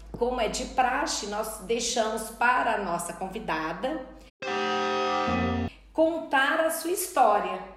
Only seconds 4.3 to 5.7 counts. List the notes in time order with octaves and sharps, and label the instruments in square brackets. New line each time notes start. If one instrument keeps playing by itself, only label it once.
[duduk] G4 [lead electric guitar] C5 F#5
[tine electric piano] F2 A#3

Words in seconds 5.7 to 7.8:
contar a sua história,